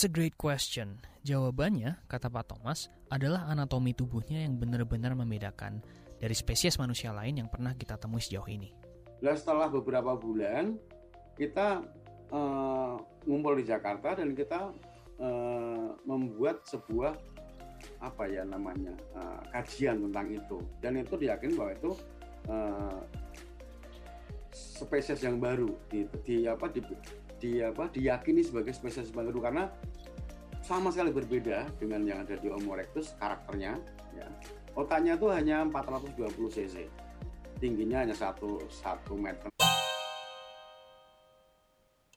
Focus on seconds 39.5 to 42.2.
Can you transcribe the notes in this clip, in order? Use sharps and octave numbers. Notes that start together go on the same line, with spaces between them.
C5 D#5 F#5 G5 A#5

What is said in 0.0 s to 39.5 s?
a great question. Jawabannya, kata Pak Thomas, adalah anatomi tubuhnya yang benar-benar membedakan dari spesies manusia lain yang pernah kita temui sejauh ini. Nah, setelah beberapa bulan, kita uh, ngumpul di Jakarta dan kita uh, membuat sebuah apa ya namanya uh, kajian tentang itu dan itu diyakini bahwa itu uh, spesies yang baru di, di apa di, di apa diyakini sebagai spesies baru karena sama sekali berbeda dengan yang ada di Homo erectus karakternya ya. Otaknya itu hanya 420 cc. Tingginya hanya 1 1 meter